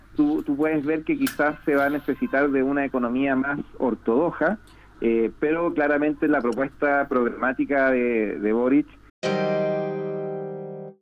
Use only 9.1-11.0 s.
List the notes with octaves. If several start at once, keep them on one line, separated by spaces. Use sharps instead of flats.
D#3 F#3 G3 G4 C5 D#5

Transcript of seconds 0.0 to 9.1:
tú, tú puedes ver que quizás se va a necesitar de una economía más ortodoxa, eh, pero claramente la propuesta programática de, de Boric